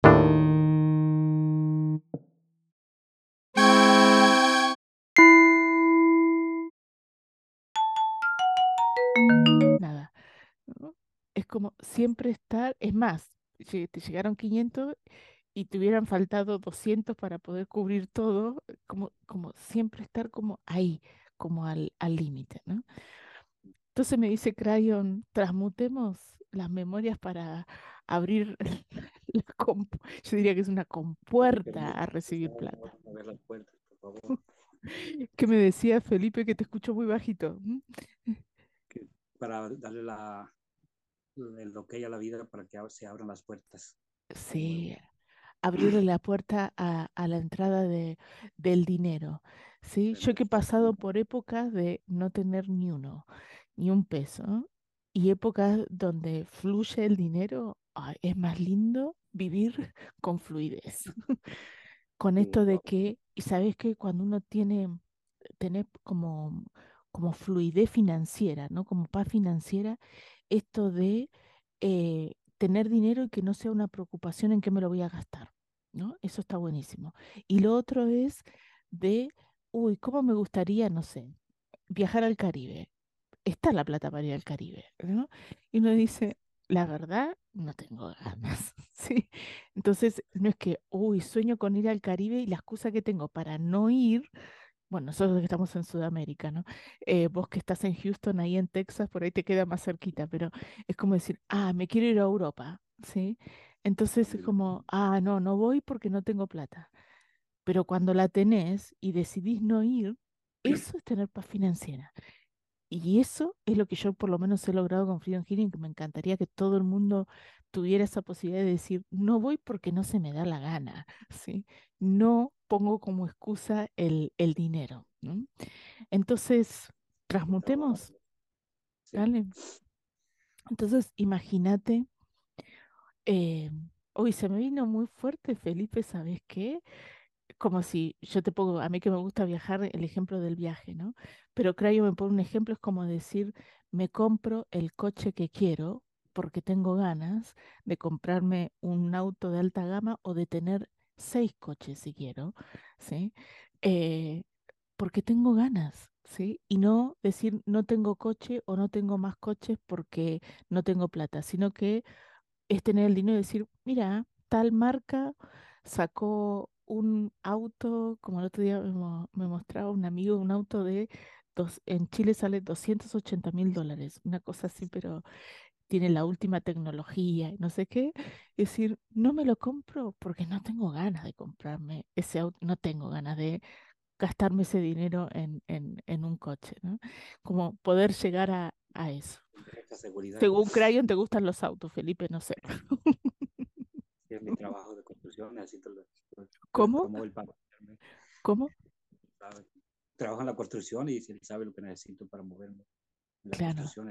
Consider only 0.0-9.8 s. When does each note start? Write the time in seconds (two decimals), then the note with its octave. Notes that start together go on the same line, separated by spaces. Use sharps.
0.04 D#2 A2 D#3 D4
3.57 G#3 C4 E4 G5 C#6 G#6
5.17 E4 C7
7.76 A5
7.96 A5
8.22 F6
8.39 F#5
8.57 F#5
8.78 A#5
8.97 B4
9.16 A#3
9.29 D#3
9.46 D#4
9.61 C#5